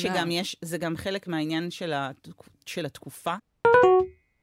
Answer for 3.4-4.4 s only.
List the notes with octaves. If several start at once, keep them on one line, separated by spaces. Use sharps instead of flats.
A#4
B4
F#4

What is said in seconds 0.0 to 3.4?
שגם יש, זה גם חלק מהעניין של, הת... של התקופה.